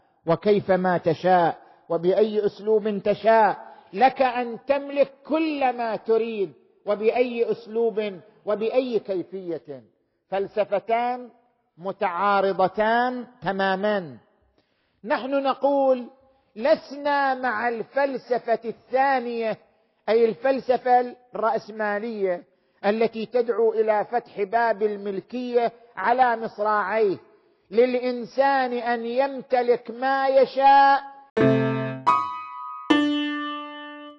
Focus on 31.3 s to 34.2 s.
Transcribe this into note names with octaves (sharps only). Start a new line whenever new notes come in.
C3 A3
B5 C#6 D#6
D4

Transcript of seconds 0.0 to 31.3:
وكيف ما تشاء وبأي أسلوب تشاء. لك أن تملك كل ما تريد وبأي أسلوب وبأي كيفية. فلسفتان متعارضتان تماما نحن نقول لسنا مع الفلسفة الثانية أي الفلسفة الرأسمالية التي تدعو إلى فتح باب الملكية على مصراعيه. للإنسان أن يمتلك ما يشاء